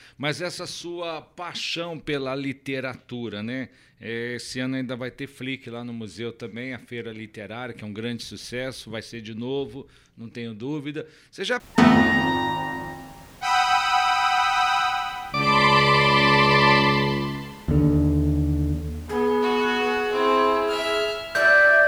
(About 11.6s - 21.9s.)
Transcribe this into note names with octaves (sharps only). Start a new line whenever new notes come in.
G#1 F2 A3 B3 A#5
F#5 G5 B5 D#6 E6
C#2 D5 A5 B5 C6 D6
D#2 D3
B3 G#4
F#4
C4 E4
E5 F6
F#4 D5 E5 G6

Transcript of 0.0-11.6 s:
mas essa sua paixão pela literatura, né? É, esse ano ainda vai ter Flick lá no museu também, a feira literária, que é um grande sucesso, vai ser de novo, não tenho dúvida. Você já